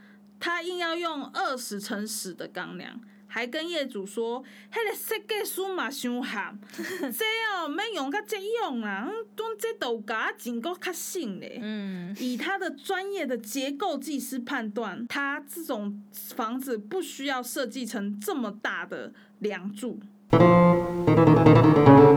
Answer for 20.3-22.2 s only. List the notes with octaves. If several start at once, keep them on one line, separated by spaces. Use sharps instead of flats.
E3
F3
D#3
E3
D#3
E3
D#3
E3
D#3
D3
C#3
D3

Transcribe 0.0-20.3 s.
他硬要用二十乘十的钢梁，还跟业主说，迄个设计师嘛伤憨， 这哦免用甲这用啦，阮这都甲真够较省嘞。嗯，以他的专业的结构技师判断，他这种房子不需要设计成这么大的梁柱，